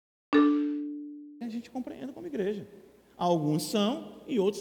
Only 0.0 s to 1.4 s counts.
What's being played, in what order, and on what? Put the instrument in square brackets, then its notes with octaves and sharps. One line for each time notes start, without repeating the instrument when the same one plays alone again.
[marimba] D4 A4